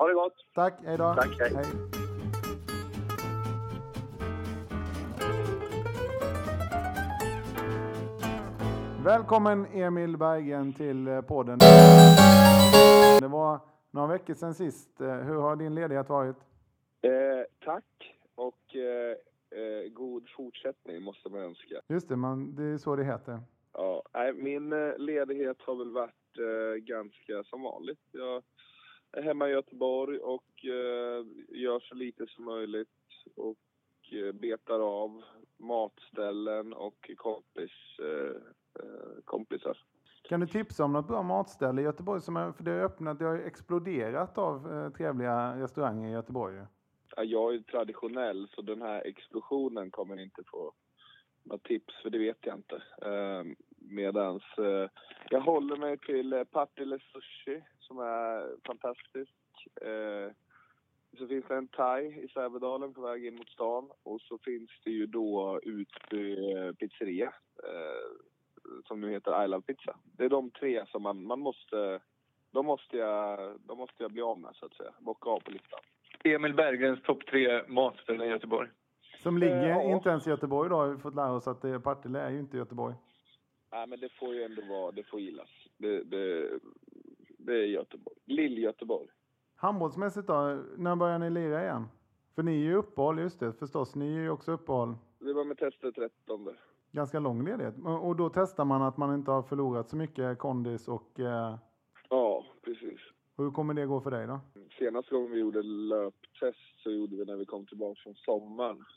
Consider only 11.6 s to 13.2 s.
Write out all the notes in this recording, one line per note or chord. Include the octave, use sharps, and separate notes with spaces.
C#3 E3 G3 B3 E5
G5
G5
G2 G3 C#4 G5
G#5
A#5
B5
C#3 G#3 C#4 A#5
G#5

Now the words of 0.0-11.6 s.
Ha det gott! Tack, hej då. Tack, hej. Välkommen Emil Bergen till eh, podden.